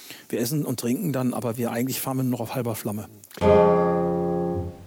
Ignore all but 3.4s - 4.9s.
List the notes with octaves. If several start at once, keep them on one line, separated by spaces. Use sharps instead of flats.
F2 C#3 G#3